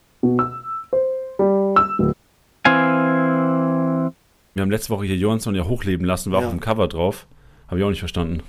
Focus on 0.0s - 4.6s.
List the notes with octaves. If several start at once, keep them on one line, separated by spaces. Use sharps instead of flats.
B2
E6
C5
G3
E6
D1
E3 C4 F5 G#5